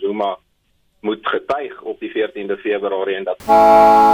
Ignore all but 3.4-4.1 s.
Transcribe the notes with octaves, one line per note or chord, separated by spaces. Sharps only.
A3 C#4 E4